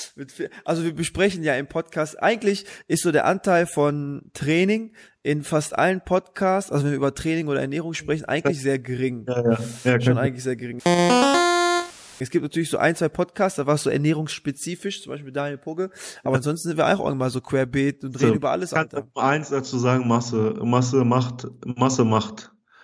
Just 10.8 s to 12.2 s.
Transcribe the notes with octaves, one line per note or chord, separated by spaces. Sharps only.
F3
F3
B3
C#4
F4